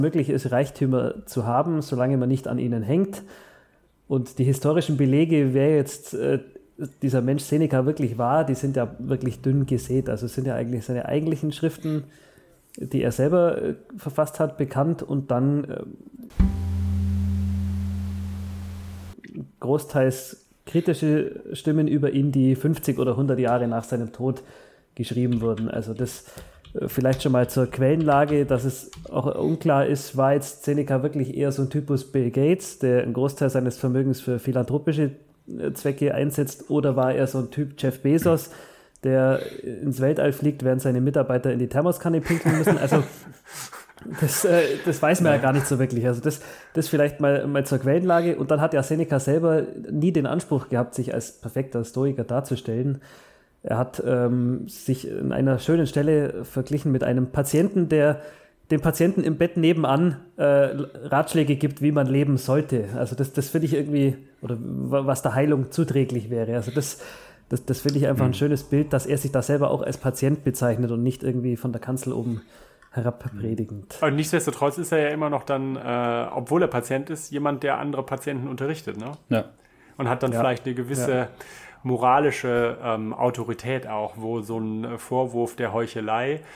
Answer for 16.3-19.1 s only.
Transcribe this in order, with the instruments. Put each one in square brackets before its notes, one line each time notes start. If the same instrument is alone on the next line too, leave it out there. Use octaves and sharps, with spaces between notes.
[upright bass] F2 G3